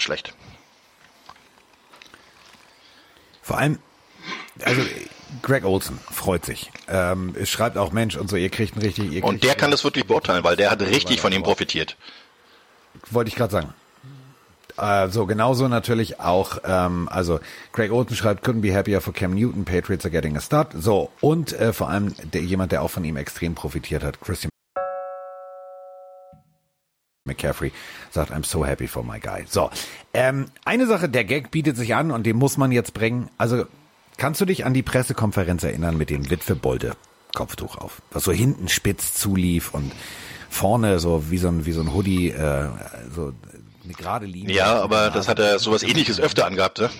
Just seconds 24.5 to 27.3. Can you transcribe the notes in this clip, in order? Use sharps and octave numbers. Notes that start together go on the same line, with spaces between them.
C#5 F#5 E6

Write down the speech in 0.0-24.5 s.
schlecht. Vor allem, also Greg Olson freut sich. Ähm, es schreibt auch Mensch und so, ihr kriegt einen richtig. Ihr und der kann das wirklich beurteilen, weil der hat richtig von ihm profitiert. Wollte ich gerade sagen. Äh, so, genauso natürlich auch, ähm, also Greg Olson schreibt, couldn't be happier for Cam Newton, Patriots are getting a start. So, und äh, vor allem der, jemand, der auch von ihm extrem profitiert hat, Christian